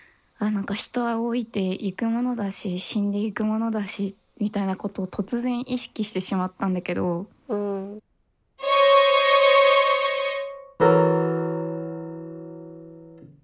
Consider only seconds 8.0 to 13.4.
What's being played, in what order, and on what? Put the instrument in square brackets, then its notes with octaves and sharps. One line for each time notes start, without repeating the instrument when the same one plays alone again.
[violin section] C5 C#5 D#5 C#6
[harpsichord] E3 F#3 A4 A#4